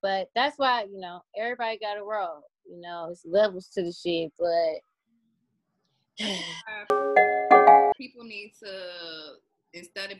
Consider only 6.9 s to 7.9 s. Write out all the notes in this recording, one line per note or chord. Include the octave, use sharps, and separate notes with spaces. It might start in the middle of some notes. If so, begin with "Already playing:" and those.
Already playing: C#4 G#4 C#5
D#5 F#5
C#4 G#4 C#5 D#5 F#5
F5 G#5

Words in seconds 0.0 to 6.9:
But that's why, you know, everybody got a role. You know, it's levels to the shit, but uh,